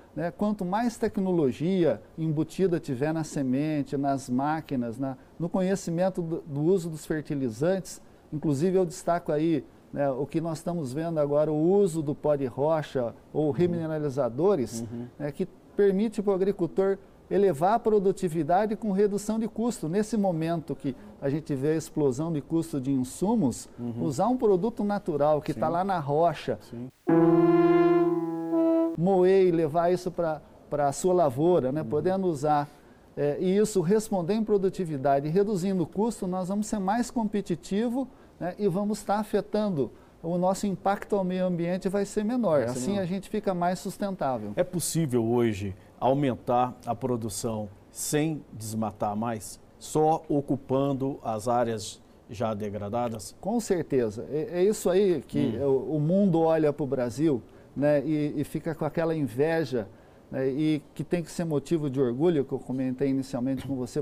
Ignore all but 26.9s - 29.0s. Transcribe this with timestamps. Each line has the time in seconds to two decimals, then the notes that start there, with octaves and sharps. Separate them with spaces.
27.09 E3 F4
28.52 E4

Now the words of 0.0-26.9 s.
né, quanto mais tecnologia embutida tiver na semente, nas máquinas, na, no conhecimento do, do, uso dos fertilizantes, inclusive eu destaco aí né, o que nós estamos vendo agora, o uso do pó de rocha ou uhum. remineralizadores, uhum. Né, que permite para o agricultor elevar a produtividade com redução de custo. Nesse momento que a gente vê a explosão de custo de insumos, uhum. usar um produto natural que está lá na rocha, Sim.